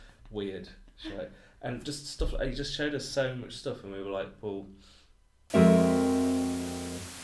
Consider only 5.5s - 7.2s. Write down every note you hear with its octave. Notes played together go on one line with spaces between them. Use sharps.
F2 G#3 C4 F#4 A#4 E5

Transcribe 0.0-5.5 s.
weird show, and just stuff. Like, he just showed us so much stuff, and we were like, well,